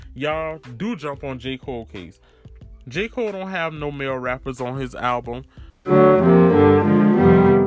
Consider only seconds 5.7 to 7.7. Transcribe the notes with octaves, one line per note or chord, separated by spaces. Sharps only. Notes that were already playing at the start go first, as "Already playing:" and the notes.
D3 F#3 A3
F2 C3 F3 A#3
G2 D3 G3
D3 F3 G#3
F2 C3 D#3 G3 B3